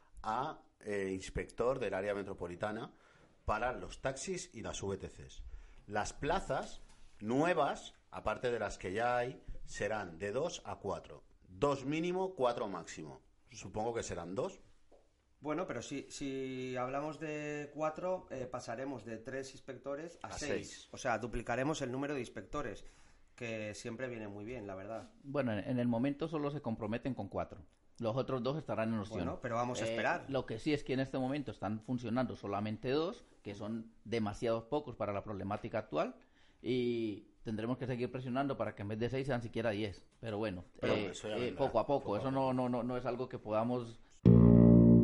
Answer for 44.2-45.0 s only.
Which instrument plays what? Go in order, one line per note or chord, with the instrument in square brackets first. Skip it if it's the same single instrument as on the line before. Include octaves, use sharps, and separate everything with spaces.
[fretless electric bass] A#1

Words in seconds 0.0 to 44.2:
a eh, inspector del área metropolitana para los taxis y las VTCs. Las plazas nuevas, aparte de las que ya hay, serán de 2 a 4. Dos mínimo, cuatro máximo. Supongo que serán dos. Bueno, pero si, si hablamos de cuatro, eh, pasaremos de tres inspectores a, A seis. seis. O sea, duplicaremos el número de inspectores, que siempre viene muy bien, la verdad. Bueno, en, el momento solo se comprometen con cuatro. Los otros dos estarán en opción. Bueno, pero vamos a Eh, esperar. Lo que sí es que en este momento están funcionando solamente dos, que son demasiados pocos para la problemática actual, y tendremos que seguir presionando para que en vez de seis sean siquiera diez. Pero bueno, Pero eh, eh, poco a poco. poco a eso no, no, no, no es algo que podamos